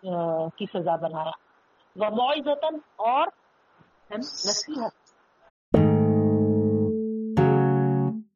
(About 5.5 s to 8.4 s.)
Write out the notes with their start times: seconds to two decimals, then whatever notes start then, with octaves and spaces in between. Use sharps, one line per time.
5.74 G#2 D#3 A3
7.37 C#3 F#3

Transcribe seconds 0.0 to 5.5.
کی سزا بنایا۔ وہ معزتن اور نصیحت